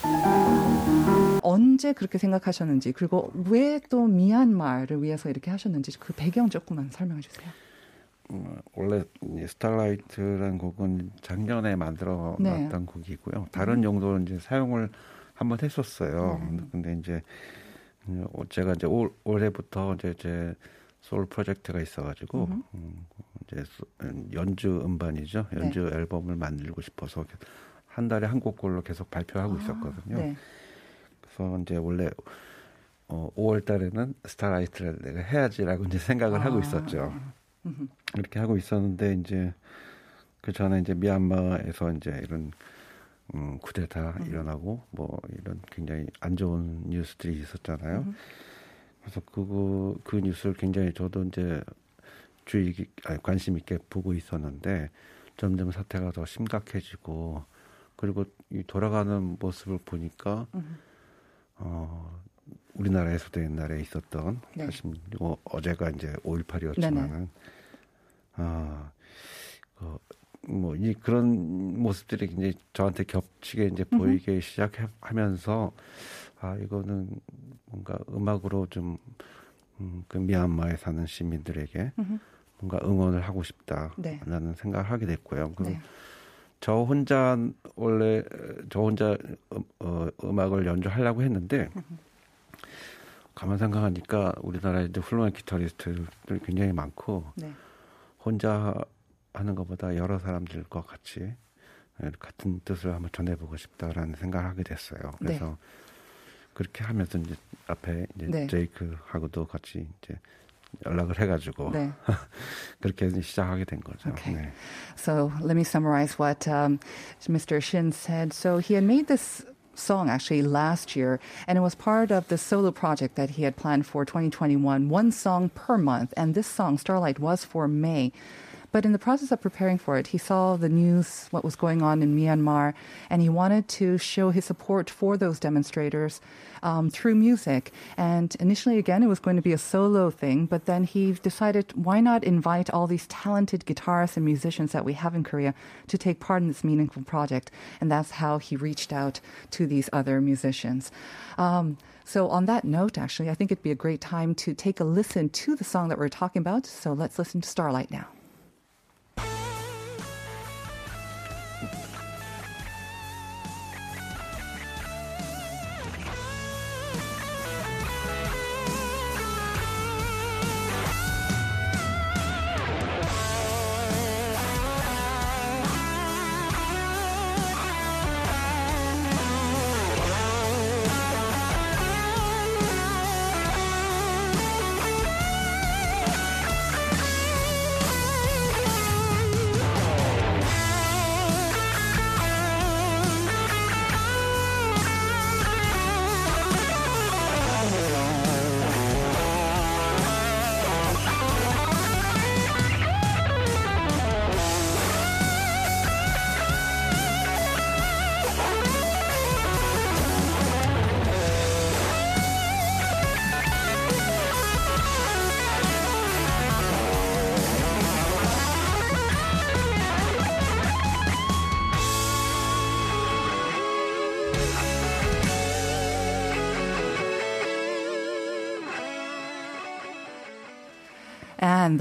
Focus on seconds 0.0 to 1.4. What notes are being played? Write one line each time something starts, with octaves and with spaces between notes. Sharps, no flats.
D#3 A5
G#5
G3 G5
G#5
D#2
D#2
D#3
G3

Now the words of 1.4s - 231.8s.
언제 그렇게 생각하셨는지 그리고 왜또 미얀마를 위해서 이렇게 하셨는지 그 배경 조금만 설명해 주세요. 어, 원래 이 Starlight라는 곡은 작년에 만들어 네. 놨던 곡이고요. 다른 용도로 이제 사용을 한번 했었어요. 근데 이제 음, 어, 제가 이제 올, 올해부터 이제 제 솔로 프로젝트가 있어가지고 음, 이제 소- 음, 연주 음반이죠. 연주 앨범을 만들고 싶어서 한 달에 한 곡꼴로 계속 발표하고 있었거든요. 네. 그래서 이제 원래 어, 5월 달에는 스타라이트를 내가 해야지라고 이제 생각을 아. 하고 있었죠. 이렇게 하고 있었는데 이제 그 전에 이제 미얀마에서 이제 이런 음, 쿠데타 일어나고 뭐 이런 굉장히 안 좋은 뉴스들이 있었잖아요. 그래서 그거 그 뉴스를 굉장히 저도 이제 주의 깊- 아니, 관심 있게 보고 있었는데 점점 사태가 더 심각해지고 그리고 이 돌아가는 모습을 보니까 어 우리나라에서도 옛날에 있었던 네. 사실 뭐 어제가 이제 5.18이었지만은 아, 그, 뭐, 이, 그런 모습들이 굉장히 저한테 겹치게 이제 보이기 시작하면서, 아, 이거는 뭔가 음악으로 좀, 음, 그 미얀마에 사는 시민들에게 뭔가 응원을 하고 싶다. 네. 라는 생각을 하게 됐고요. 그 네. 저 혼자, 원래, 저 혼자 음, 어, 음악을 연주하려고 했는데, 가만 생각하니까 우리나라에 이제 훌륭한 기타리스트들 굉장히 많고, 네. 혼자 하는 것보다 여러 사람들과 같이 같은 뜻을 한번 전해보고 싶다라는 생각을 하게 됐어요. 그래서 그렇게 하면서 이제 앞에 이제 네. 제이크하고도 같이 이제 연락을 해가지고 네. 그렇게 시작하게 된 거죠. Okay. 네. So let me summarize what um, Mr. Shin said. So he had made this song actually last year, and it was part of the solo project that he had planned for 2021, one song per month. And this song, Starlight, was for May. But in the process of preparing for it, he saw the news, what was going on in Myanmar, and he wanted to show his support for those demonstrators um, through music. And initially, again, it was going to be a solo thing, but then he decided, why not invite all these talented guitarists and musicians that we have in Korea to take part in this meaningful project? And that's how he reached out to these other musicians. Um, so, on that note, actually, I think it'd be a great time to take a listen to the song that we're talking about. So, let's listen to Starlight now. And